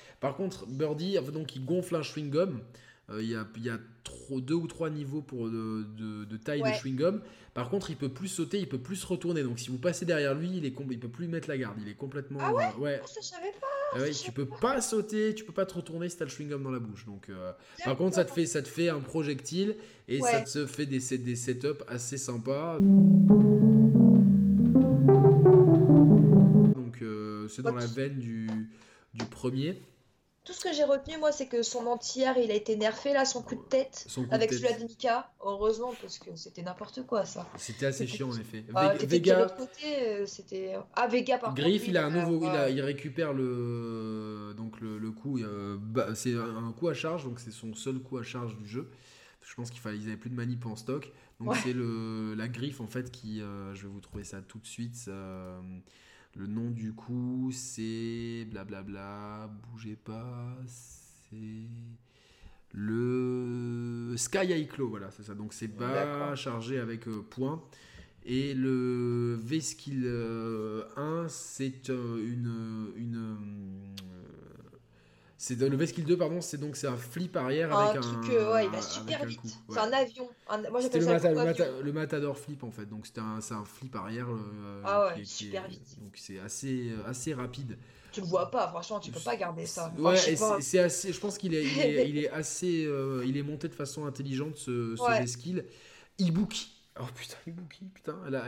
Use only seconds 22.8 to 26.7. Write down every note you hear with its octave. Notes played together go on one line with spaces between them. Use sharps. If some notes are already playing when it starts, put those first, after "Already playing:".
Already playing: G3
E3
C#3 G#3
C#3 A3
G3 A#3
E2
E3 A#3
C4
C#3
G4
D#3 G4
F#4
C3
E4
D#3 D4
G#3
C3
G3
D#3 G#3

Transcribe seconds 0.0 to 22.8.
par contre, Birdie, donc il gonfle un chewing-gum. Euh, Il y, a, y a trop, deux ou trois niveaux pour de, de- de taille de chewing-gum. Par contre, il peut plus sauter, il peut plus se retourner. Donc, si vous passez derrière lui, il est il peut plus mettre la garde. Il est complètement. Ah ouais euh, ouais. Ça, je savais pas. Ah ouais, tu peux pas sauter, tu peux pas te retourner si t'as le chewing-gum dans la bouche. Donc, euh, par contre, ça te fait, ça te fait un projectile et ça te fait des, des setups assez sympas.